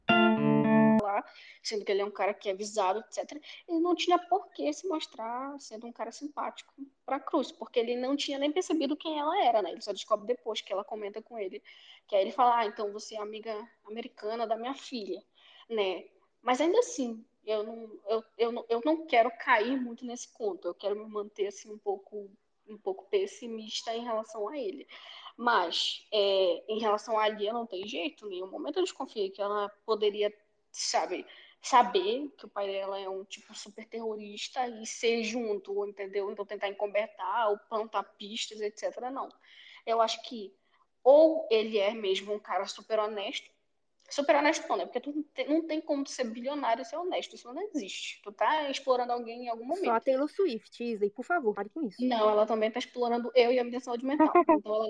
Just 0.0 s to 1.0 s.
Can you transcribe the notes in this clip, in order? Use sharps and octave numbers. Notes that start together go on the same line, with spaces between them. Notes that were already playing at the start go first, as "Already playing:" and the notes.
A3 F4 F5
D3
A3